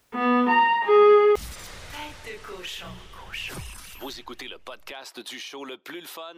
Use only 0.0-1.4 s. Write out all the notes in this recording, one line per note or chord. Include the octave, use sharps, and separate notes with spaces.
B3
A#5
G#4